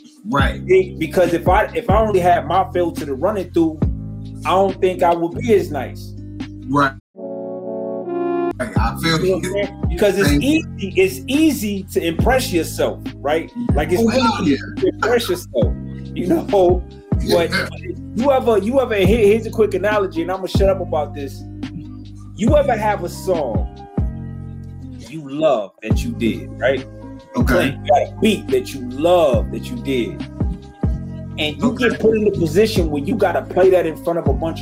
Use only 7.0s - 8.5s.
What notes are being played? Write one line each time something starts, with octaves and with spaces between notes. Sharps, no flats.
B2 F#3 A3 C#4
A3 C#4
C#4 F4